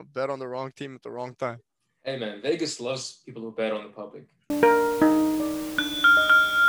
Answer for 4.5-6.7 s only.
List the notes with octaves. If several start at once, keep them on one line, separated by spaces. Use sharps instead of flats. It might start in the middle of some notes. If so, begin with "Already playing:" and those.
Already playing: D4
A#4
D#4
D5
D4 F#6
F6
D#5
F6